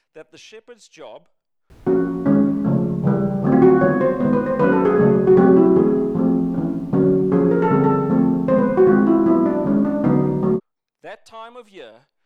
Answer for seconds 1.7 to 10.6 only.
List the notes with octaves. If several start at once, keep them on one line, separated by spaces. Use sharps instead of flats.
F3 A#3 C#4 F#4
D#3 G#3 C#4
C#3 F3 A3
C#3 E3 G3
D3 F#3 A3 C4
F4
F#4
D#3 G3 B3 C#5
C5
D#3 G#3 B3 C5
B4
C5
D#3 F#3 A#3 C#4 B4
A4
G#4
C#3 F#3 A3
F#4
F#3 A3 C4 G4
E4
E3 A3 C4 G#4
F3 A3 C4
E3 A3 C#4
D3 F#3 A#3 C#4
F3 A#3 C#4 G#4
A#4
A4
D3 G3 C4 G#4
A4
F3 A3 C4
D#3 G#3 B3 C5
B4
F#4
D#3 G#3 C4 F4
E4
F#3 B3 E4
D4
D#3 G#3 C#4
D4
D3 F#3 B3 D#4
F#3 A3